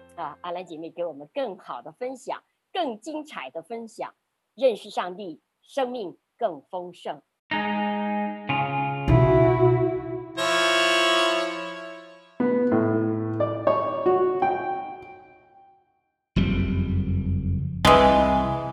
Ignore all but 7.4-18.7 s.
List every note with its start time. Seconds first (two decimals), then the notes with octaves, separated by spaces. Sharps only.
7.51 G#3 D#4
8.49 C#3 F4
9.08 B2 D#4 E4 F#4
10.38 F3 E4 C#5
12.40 B3
12.72 A2
13.40 D5
13.67 C#5
14.06 F#4
14.42 G5
16.36 F#1 F2 G3
17.85 C2 E3 G#3